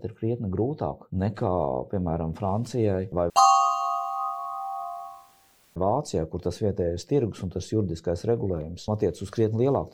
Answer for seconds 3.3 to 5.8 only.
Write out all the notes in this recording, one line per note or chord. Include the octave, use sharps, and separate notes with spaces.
F5 G5 C6 C#6 D#6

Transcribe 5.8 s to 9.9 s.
Vācijai, kur tas vietējais tirgus un tas juridiskais regulējums attiec uz krietni lielāku